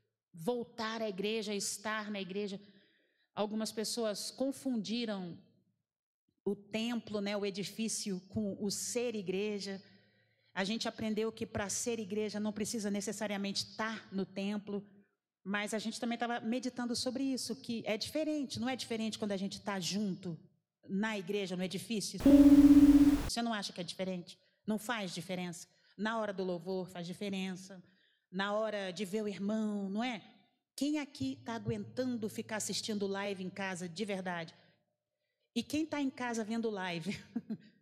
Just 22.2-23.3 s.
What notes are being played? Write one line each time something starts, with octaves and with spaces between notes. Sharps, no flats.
C#4 D4